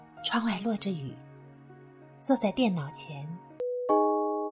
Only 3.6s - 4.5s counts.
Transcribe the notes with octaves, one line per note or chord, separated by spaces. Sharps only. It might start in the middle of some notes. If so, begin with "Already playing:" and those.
Already playing: B4
D#4 G#4 D#5 G#5 C#6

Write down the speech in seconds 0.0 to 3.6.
窗外落着雨，坐在电脑前，